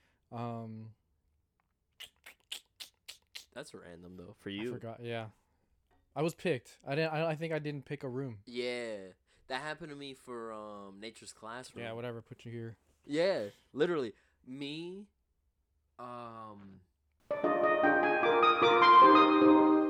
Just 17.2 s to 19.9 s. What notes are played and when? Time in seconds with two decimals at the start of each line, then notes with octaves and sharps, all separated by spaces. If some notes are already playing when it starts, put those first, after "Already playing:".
17.31 D5
17.43 D4 F4 G#4 D#5
17.64 D#5
17.83 D4 F4 G#4 G5
18.03 G#5
18.23 F4 A#4 D6
18.43 D#6
18.62 F4 A#4 D6
18.82 C6
19.02 D#4 G4 C5
19.15 D#6
19.41 D#4 G4 C5